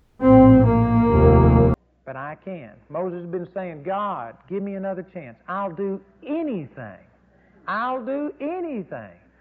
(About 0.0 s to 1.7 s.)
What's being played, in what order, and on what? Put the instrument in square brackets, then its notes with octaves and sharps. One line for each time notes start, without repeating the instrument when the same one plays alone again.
[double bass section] A#1 A2 C4
A#3
F1 D#2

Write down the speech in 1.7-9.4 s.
but I can. Moses had been saying, God, give me another chance. I'll do anything. I'll do anything.